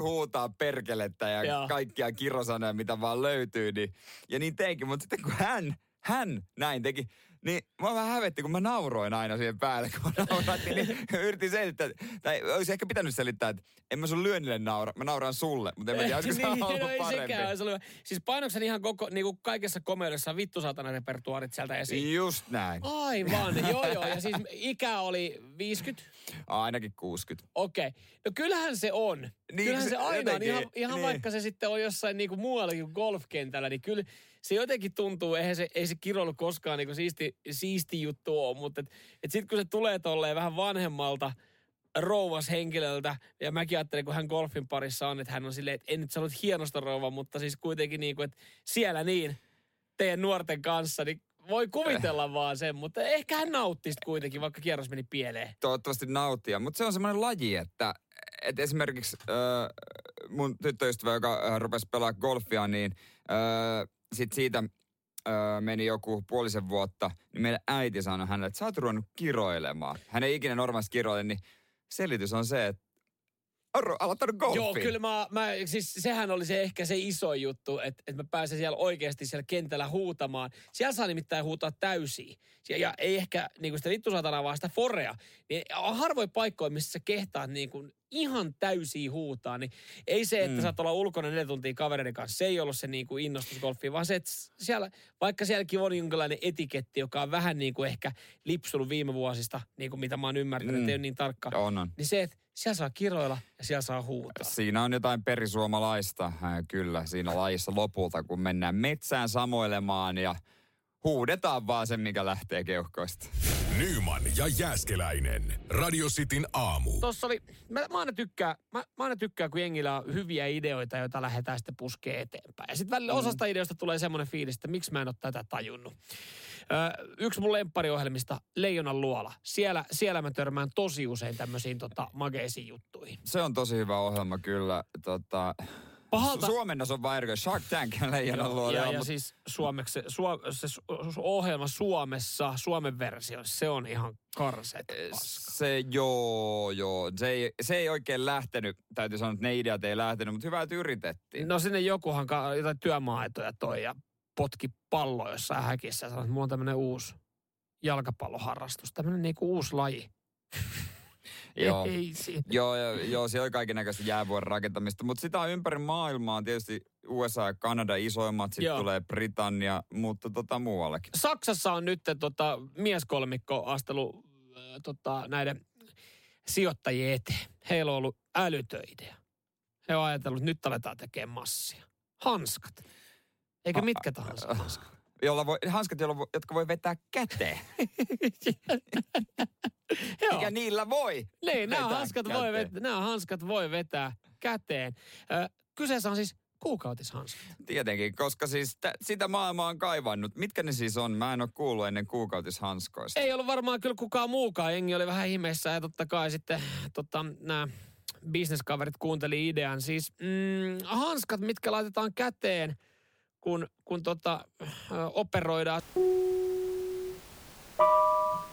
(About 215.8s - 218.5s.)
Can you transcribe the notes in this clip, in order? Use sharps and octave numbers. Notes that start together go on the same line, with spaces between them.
F#4
D#5 B5 D6